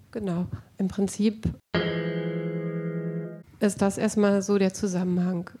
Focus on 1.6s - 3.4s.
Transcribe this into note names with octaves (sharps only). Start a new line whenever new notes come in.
E3 F3 G#3